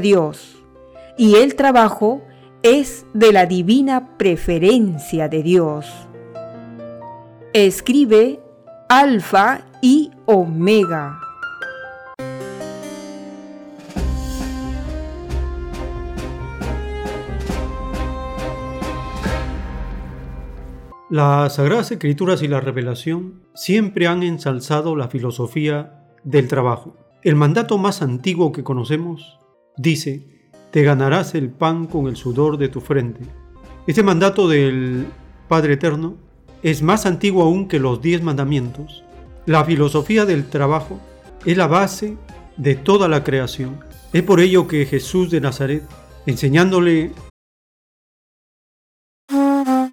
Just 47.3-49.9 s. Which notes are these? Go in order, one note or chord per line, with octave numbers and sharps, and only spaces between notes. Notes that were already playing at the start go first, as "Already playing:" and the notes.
C#4
C4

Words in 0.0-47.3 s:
Dios y el trabajo es de la divina preferencia de Dios. Escribe Alfa y Omega. Las Sagradas Escrituras y la Revelación siempre han ensalzado la filosofía del trabajo. El mandato más antiguo que conocemos dice, te ganarás el pan con el sudor de tu frente. Este mandato del Padre Eterno es más antiguo aún que los diez mandamientos. La filosofía del trabajo es la base de toda la creación. Es por ello que Jesús de Nazaret, enseñándole